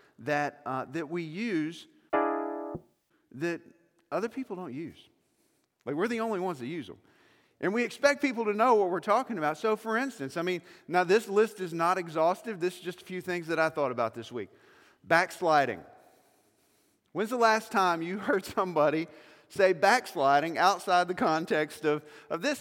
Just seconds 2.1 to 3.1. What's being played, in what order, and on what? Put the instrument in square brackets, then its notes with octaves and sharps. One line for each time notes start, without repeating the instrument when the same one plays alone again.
[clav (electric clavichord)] D4 E4 G#4 D5 D#5 F5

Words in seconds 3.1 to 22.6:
that other people don't use like, we're the only ones that use them. And we expect people to know what we're talking about. So, for instance, I mean, now this list is not exhaustive. This is just a few things that I thought about this week. Backsliding. When's the last time you heard somebody say backsliding outside the context of, of this?